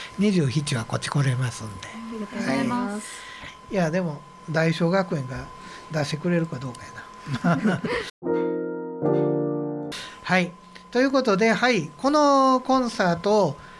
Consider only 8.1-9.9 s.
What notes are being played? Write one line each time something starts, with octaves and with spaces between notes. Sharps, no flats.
F3 C4 D#4 A#4
D3 F3 A#3 D4 G4